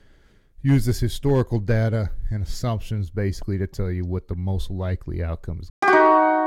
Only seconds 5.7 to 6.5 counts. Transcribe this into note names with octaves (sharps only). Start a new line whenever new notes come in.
G4
F#4
D#4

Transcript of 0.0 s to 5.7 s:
uses historical data and assumptions basically to tell you what the most likely outcome is